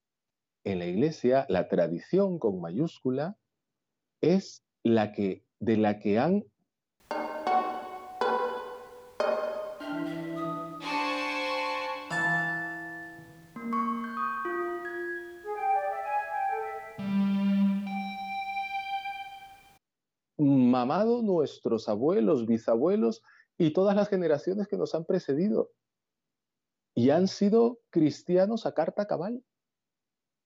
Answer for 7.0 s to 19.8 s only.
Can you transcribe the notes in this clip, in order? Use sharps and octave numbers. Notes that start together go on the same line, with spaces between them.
D#4
F#4
B4
D#5
D4 E5 G5 C6 F6
E3
E5
D#6
D4 F#4 C5 G#5 A5 C#6
E3 F5 A5
A#3
C#6
G6
D#6
F4
G#6
G#4
G5
D5
E5
G#5
G5
A4
E5
G3
G5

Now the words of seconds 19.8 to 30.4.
mamado nuestros abuelos, bisabuelos y todas las generaciones que nos han precedido. Y han sido cristianos a carta cabal.